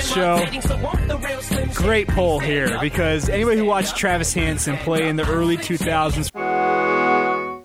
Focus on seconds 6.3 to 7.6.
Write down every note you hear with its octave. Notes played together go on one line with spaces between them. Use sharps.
E2 G#3 B3 F#4 C#5 F#5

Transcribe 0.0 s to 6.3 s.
show. So won't the real Slim Shady Great poll here because anybody who watched Travis Hansen play in the early 2000s